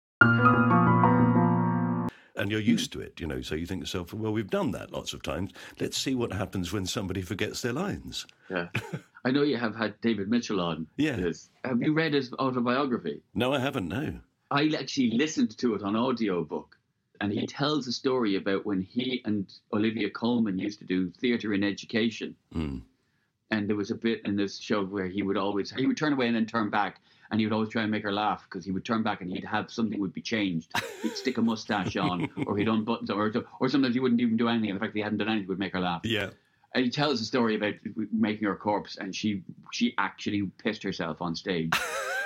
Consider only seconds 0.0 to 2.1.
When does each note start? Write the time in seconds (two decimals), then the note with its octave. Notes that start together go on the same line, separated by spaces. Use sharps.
0.21 A#2 F6
0.38 B3
0.45 D#6
0.53 A#2
0.70 F3 C#6
0.86 A#2 B5
1.03 B3 A#5
1.19 A#2
1.35 F3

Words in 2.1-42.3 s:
And you're used to it, you know. So you think to yourself, well, we've done that lots of times. Let's see what happens when somebody forgets their lines. Yeah. I know you have had David Mitchell on. Yeah. Yes. Have you read his autobiography? No, I haven't. No. I actually listened to it on audiobook, and he tells a story about when he and Olivia Colman used to do theatre in education. Hmm. And there was a bit in this show where he would always he would turn away and then turn back, and he would always try and make her laugh because he would turn back and he'd have something would be changed. He'd stick a mustache on, or he'd unbutton, or or sometimes he wouldn't even do anything. And the fact that he hadn't done anything would make her laugh. Yeah. And he tells a story about making her corpse, and she she actually pissed herself on stage,